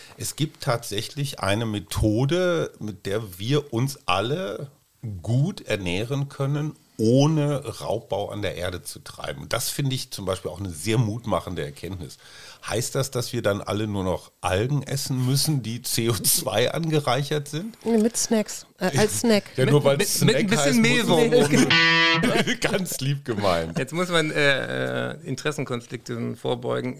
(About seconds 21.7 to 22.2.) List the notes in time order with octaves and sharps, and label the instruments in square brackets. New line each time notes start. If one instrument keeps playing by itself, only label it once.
[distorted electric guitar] E3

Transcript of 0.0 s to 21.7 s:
Es gibt tatsächlich eine Methode, mit der wir uns alle gut ernähren können, ohne Raubbau an der Erde zu treiben. Das finde ich zum Beispiel auch eine sehr mutmachende Erkenntnis. Heißt das, dass wir dann alle nur noch Algen essen müssen, die CO2 angereichert sind? Mit Snacks, äh, als Snack. ja, nur weil es Snack mit ein bisschen Mehlwurm.